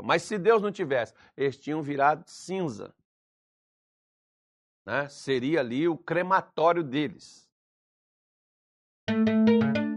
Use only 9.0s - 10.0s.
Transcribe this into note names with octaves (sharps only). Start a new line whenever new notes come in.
A3
A3
A#4
C#3
D4